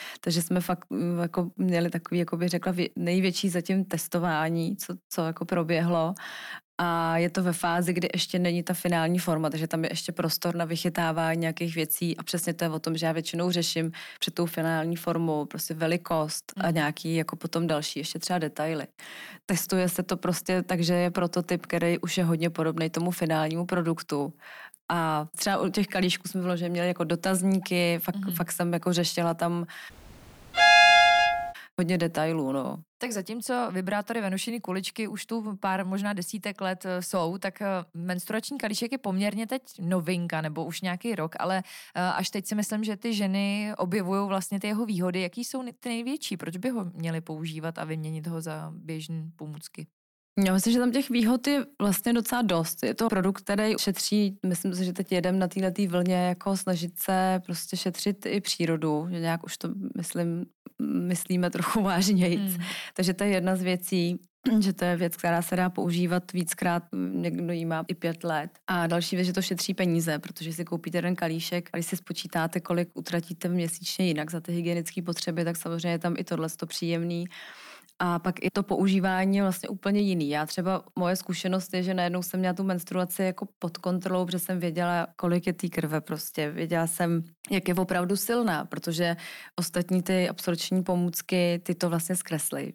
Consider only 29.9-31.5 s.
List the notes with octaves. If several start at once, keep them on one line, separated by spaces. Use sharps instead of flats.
F5 G#5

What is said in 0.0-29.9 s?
takže jsme fakt mm, jako měli takový, jako bych řekla, největší zatím testování, co, co jako proběhlo a je to ve fázi, kdy ještě není ta finální forma, takže tam je ještě prostor na vychytávání nějakých věcí a přesně to je o tom, že já většinou řeším před tou finální formou prostě velikost a mhm. nějaký jako potom další ještě třeba detaily. Testuje se to prostě takže je prototyp, který už je hodně podobný tomu finálnímu produktu a třeba u těch kalíšků jsme vyloženě měli jako dotazníky, fakt, mm-hmm. fakt jsem jako řešila tam